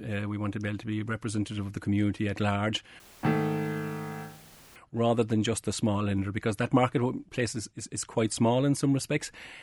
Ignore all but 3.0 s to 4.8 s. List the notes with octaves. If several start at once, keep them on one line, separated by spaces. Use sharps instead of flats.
G#2 D#3 A3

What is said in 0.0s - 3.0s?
Uh, we wanted to be able to be representative of the community at large,